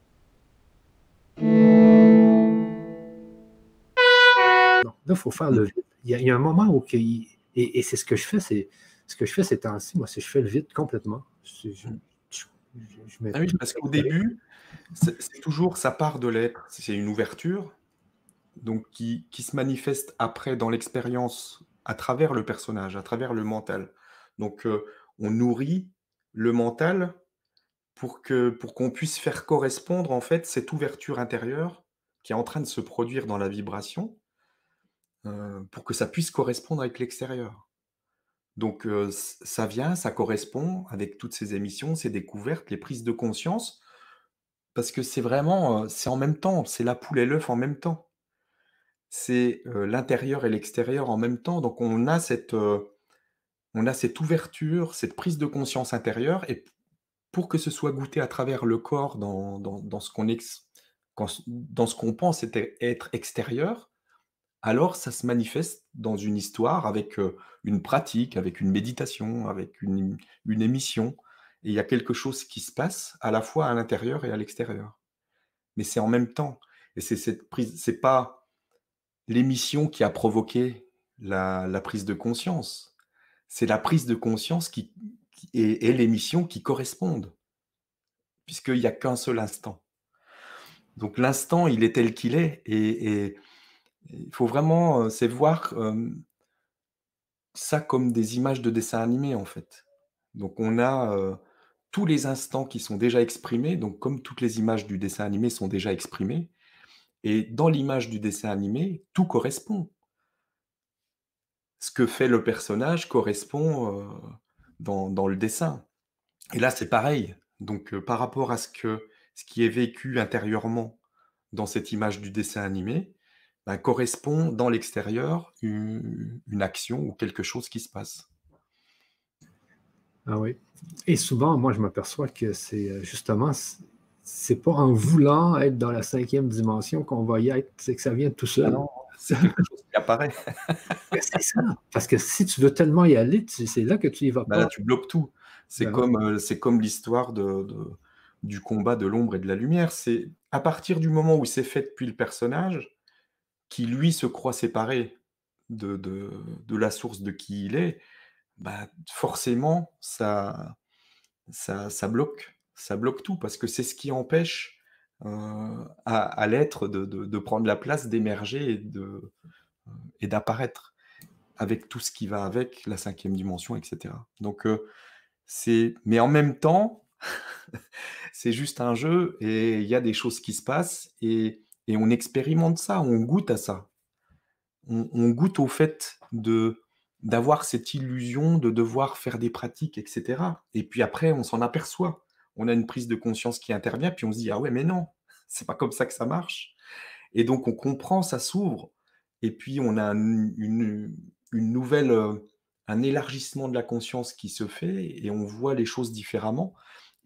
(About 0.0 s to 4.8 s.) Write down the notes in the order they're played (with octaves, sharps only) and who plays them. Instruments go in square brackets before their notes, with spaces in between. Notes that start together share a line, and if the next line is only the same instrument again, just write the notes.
[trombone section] D#3 E3 [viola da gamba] A3
[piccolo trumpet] B4
F#4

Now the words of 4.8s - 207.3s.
Donc là, il faut faire le vide. Il y, a, un moment où, et, c'est ce que je fais, c'est ce que je fais ces temps-ci, moi, c'est je fais le vide complètement. Je, ah oui, parce qu'au début, c'est toujours, ça part de l'être, c'est une ouverture, donc qui, qui, se manifeste après dans l'expérience à travers le personnage, à travers le mental. Donc, euh, on nourrit le mental pour qu'on puisse faire correspondre en fait cette ouverture intérieure qui est en train de se produire dans la vibration, euh, pour que ça puisse correspondre avec l'extérieur. Donc euh, ça vient, ça correspond avec toutes ces émissions, ces découvertes, les prises de conscience, parce que c'est vraiment, euh, c'est en même temps, c'est la poule et l'œuf en même temps. C'est l'intérieur et l'extérieur en même temps. Donc on a cette, on a cette ouverture, cette prise de conscience intérieure, et pour que ce soit goûté à travers le corps dans, ce qu'on dans ce qu'on pense être, extérieur, alors ça se manifeste dans une histoire avec euh, une pratique, avec une méditation, avec une, émission. Et il y a quelque chose qui se passe à la fois à l'intérieur et à l'extérieur. Mais c'est en même temps. Et c'est cette prise, c'est pas l'émission qui a provoqué la prise de conscience. C'est la prise de conscience qui, et, l'émission qui correspondent, puisqu'il n'y a qu'un seul instant. Donc l'instant, il est tel qu'il est, et, il faut vraiment, euh, c'est voir euh, ça comme des images de dessin animé, en fait. Donc on a euh, tous les instants qui sont déjà exprimés, donc comme toutes les images du dessin animé sont déjà exprimées, et dans l'image du dessin animé, tout correspond. Ce que fait le personnage correspond dans, le dessin. Et là, c'est pareil. Donc, euh, par rapport à ce, que, ce qui est vécu intérieurement dans cette image du dessin animé, ben, correspond dans l'extérieur une, action ou quelque chose qui se passe. Ah oui. Et souvent, moi, je m'aperçois que c'est euh, justement, c'est pas en voulant être dans la cinquième dimension qu'on va y être, c'est que ça vient tout seul. Ah non, c'est quelque chose qui apparaît. c'est ça. Parce que si tu veux tellement y aller, c'est là que tu y vas ben pas. Là, tu bloques tout. C'est ben comme, euh, c'est comme l'histoire de, du combat de l'ombre et de la lumière. C'est à partir du moment où c'est fait depuis le personnage, qui lui se croit séparé de, de, de la source de qui il est, bah, forcément, ça, ça, ça bloque ça bloque tout parce que c'est ce qui empêche euh, à, l'être de, prendre la place, d'émerger et de et d'apparaître avec tout ce qui va avec la cinquième dimension, etc. Donc euh, c'est, mais en même temps, c'est juste un jeu et il y a des choses qui se passent et, on expérimente ça, on goûte à ça, on, goûte au fait de d'avoir cette illusion de devoir faire des pratiques, etc. Et puis après, on s'en aperçoit on a une prise de conscience qui intervient, puis on se dit ah ouais mais non, c'est pas comme ça que ça marche. Et donc on comprend, ça s'ouvre, et puis on a une, nouvelle, euh, un élargissement de la conscience qui se fait, et on voit les choses différemment.